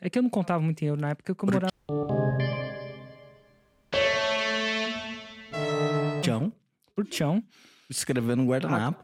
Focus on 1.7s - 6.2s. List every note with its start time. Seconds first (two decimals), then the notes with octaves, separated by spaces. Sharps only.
1.89 D3
2.09 C3 G#3
2.40 D5 C6
3.94 A3 C#5
5.53 D3 D#3 E5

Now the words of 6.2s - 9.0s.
tchão. Por tchão. Escrevendo um guardanapo.